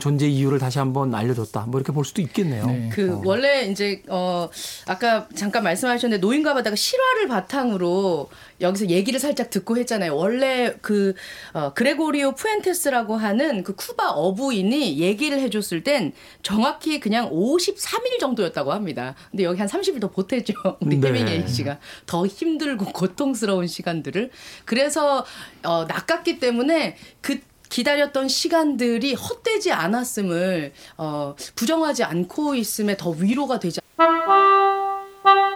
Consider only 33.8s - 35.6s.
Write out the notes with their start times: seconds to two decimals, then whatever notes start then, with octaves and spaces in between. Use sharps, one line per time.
34.00 E4
34.28 G4
35.26 G4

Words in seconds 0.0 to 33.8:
존재 이유를 다시 한번 알려줬다. 뭐 이렇게 볼 수도 있겠네요. 네. 그 원래 이제 어 아까 잠깐 말씀하셨는데 노인과 바다가 실화를 바탕으로 여기서 얘기를 살짝 듣고 했잖아요. 원래 그 어, 그레고리오 푸엔테스라고 하는 그 쿠바 어부인이 얘기를 해줬을 땐 정확히 그냥 53일 정도였다고 합니다. 근데 여기 한 30일 더 보태죠. 우리 네. 해밍웨이 씨가 더 힘들고 고통스러운 시간들을 그래서 어 낚았기 때문에 그 기다렸던 시간들이 헛되지 않았음을 어, 부정하지 않고 있음에 더 위로가 되지